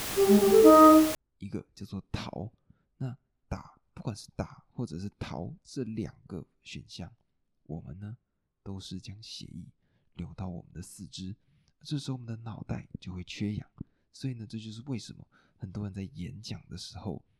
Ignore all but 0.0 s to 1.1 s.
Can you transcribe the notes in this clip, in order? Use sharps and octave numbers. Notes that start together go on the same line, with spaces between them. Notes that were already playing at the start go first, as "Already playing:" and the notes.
G4
G#3
G4
A4
D#4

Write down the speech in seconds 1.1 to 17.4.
一个叫做逃。打不管是打或者是逃这两个选项，我们呢都是将血液流到我们的四肢，这时候我们的脑袋就会缺氧。所以呢，这就是为什么很多人在演讲的时候，